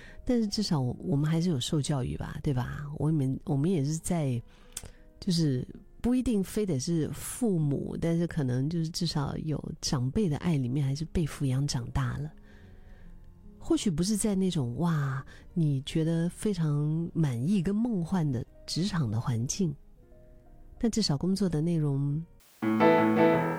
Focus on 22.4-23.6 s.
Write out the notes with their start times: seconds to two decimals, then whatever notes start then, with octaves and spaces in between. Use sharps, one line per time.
22.62 A2
22.80 E3 B3 E4 A4
22.98 A2
23.16 E3 B3 E4 A4
23.32 E1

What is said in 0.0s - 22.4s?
但是至少我们还是有受教育吧，对吧？我们我们也是在，就是不一定非得是父母，但是可能就是至少有长辈的爱里面，还是被抚养长大了。或许不是在那种哇，你觉得非常满意跟梦幻的职场的环境，但至少工作的内容